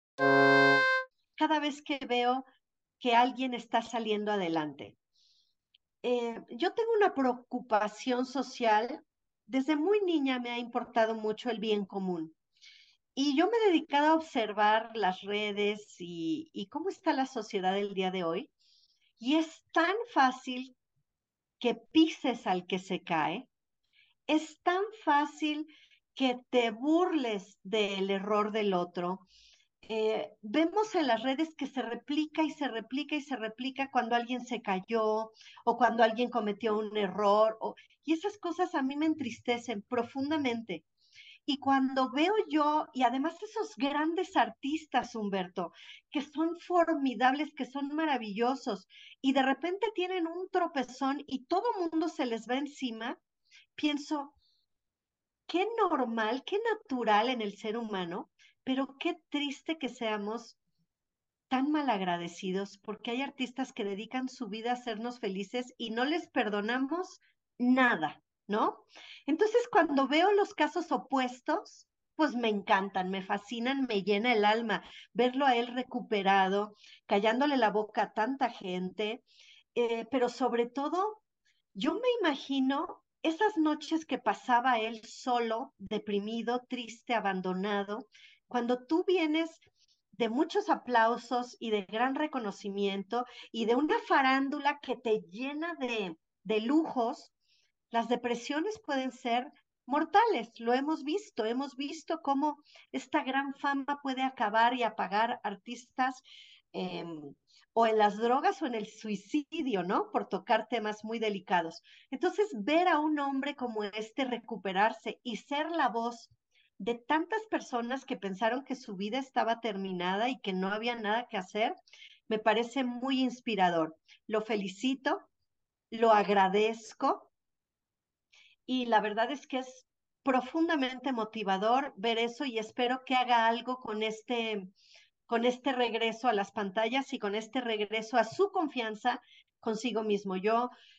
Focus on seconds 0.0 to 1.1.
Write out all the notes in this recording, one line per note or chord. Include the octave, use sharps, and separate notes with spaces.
C#3 C5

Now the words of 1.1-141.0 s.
cada vez que veo que alguien está saliendo adelante. Eh, yo tengo una preocupación social. Desde muy niña me ha importado mucho el bien común. Y yo me he dedicado a observar las redes y, cómo está la sociedad el día de hoy. Y es tan fácil que pises al que se cae. Es tan fácil que te burles del error del otro. Eh, vemos en las redes que se replica y se replica y se replica cuando alguien se cayó o cuando alguien cometió un error. Y esas cosas a mí me entristecen profundamente. Y cuando veo yo, y además esos grandes artistas, Humberto, que son formidables, que son maravillosos, y de repente tienen un tropezón y todo mundo se les va encima, pienso, qué normal, qué natural en el ser humano, pero qué triste que seamos tan malagradecidos porque hay artistas que dedican su vida a hacernos felices y no les perdonamos nada. ¿No? Entonces, cuando veo los casos opuestos, pues me encantan, me fascinan, me llena el alma verlo a él recuperado, callándole la boca a tanta gente, eh, pero sobre todo, yo me imagino esas noches que pasaba él solo, deprimido, triste, abandonado, cuando tú vienes de muchos aplausos y de gran reconocimiento y de una farándula que te llena de, de lujos, las depresiones pueden ser mortales, lo hemos visto, hemos visto cómo esta gran fama puede acabar y apagar artistas em, o en las drogas o en el suicidio, ¿no? Por tocar temas muy delicados. Entonces, ver a un hombre como este recuperarse y ser la voz de tantas personas que pensaron que su vida estaba terminada y que no había nada que hacer, me parece muy inspirador. Lo felicito, lo agradezco y la verdad es que es profundamente motivador ver eso y espero que haga algo con este, con este regreso a las pantallas y con este regreso a su confianza consigo mismo. Yo